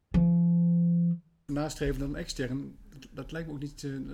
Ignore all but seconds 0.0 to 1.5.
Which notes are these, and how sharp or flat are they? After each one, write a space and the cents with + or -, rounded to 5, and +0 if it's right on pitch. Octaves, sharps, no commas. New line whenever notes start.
F3 -30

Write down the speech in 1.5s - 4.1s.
nastreven dan extern, dat, lijkt me ook niet, uh,